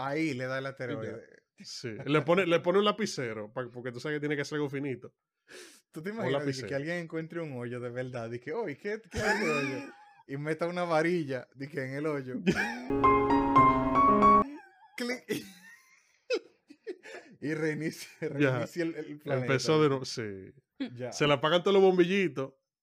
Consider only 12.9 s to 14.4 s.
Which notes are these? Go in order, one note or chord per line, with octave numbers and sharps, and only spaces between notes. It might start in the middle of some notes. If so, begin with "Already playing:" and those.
Already playing: A#2 C#4 G#4
G#4 C6
C#4 A#5
C3 C6
C#4
C#6
G#3
C#6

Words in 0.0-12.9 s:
Ahí le da el asteroide. Sí. Le pone, le pone un lapicero, porque tú sabes que tiene que ser algo finito. ¿Tú te imaginas que, alguien encuentre un hoyo de verdad? Y que, oh, ¿y qué, qué hay de hoyo? Y meta una varilla en el hoyo.